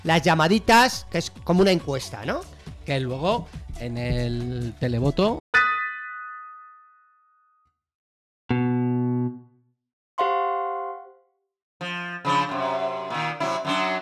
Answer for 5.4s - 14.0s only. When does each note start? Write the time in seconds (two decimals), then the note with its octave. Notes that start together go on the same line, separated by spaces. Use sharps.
5.54 D#6 F#6 A6 B6 D#7
8.51 B2
10.18 G4 C5 F5 F#5 C6 C#6
11.81 F3
12.25 C#3 F3 D4
12.49 F#2 C3
13.10 A#2 D#3
13.40 C3 F#3 E4
13.65 F#2 F#3 D4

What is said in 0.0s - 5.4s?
Las, llamaditas, que es como una encuesta, ¿no? Que luego en el televoto.